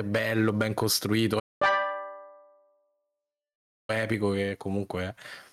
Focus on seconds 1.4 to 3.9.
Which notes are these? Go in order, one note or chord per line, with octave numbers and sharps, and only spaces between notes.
D5 G5 B5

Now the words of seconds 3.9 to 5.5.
epico che comunque